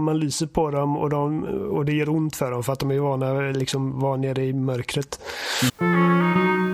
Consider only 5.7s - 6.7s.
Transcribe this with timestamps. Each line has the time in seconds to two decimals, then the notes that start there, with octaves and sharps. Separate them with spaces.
5.81 F3 A4
5.95 C#4
6.08 C#4
6.21 D#4
6.35 F#3 D#4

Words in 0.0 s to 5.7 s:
Man lyser på dem och, de, och det gör ont för dem för att de är vana liksom var nere i mörkret.